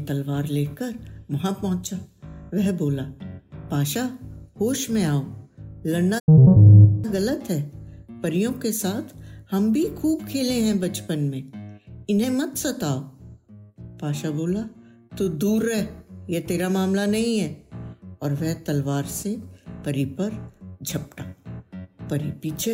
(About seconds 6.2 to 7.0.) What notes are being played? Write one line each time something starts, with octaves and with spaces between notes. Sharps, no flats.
D#3
C3
F#3
G#2